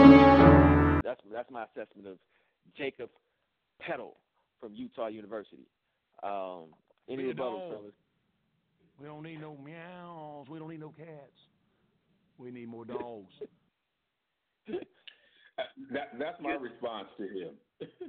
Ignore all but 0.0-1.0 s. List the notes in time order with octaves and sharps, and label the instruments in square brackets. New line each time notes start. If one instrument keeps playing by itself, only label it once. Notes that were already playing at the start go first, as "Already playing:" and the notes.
Already playing: [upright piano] E1 E2 D3 A3 D4 [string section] C#4
[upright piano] E1 E2 D3 A3 D4